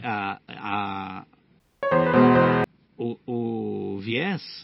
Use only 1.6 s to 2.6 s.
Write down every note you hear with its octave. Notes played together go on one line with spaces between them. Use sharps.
C#5
E2 C5
B4
B2 G#3 B3 C5
E2 C5